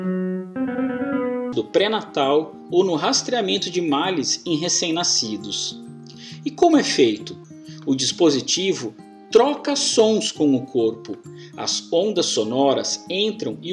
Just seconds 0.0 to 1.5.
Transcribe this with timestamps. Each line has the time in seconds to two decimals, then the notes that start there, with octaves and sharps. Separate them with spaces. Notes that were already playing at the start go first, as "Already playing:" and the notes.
Already playing: F#3
0.56 C4
0.68 B3
0.78 C4
0.89 B3
1.01 C#4
1.12 B3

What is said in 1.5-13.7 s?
do pré-natal ou no rastreamento de males em recém-nascidos. E como é feito? O dispositivo troca sons com o corpo. As ondas sonoras entram e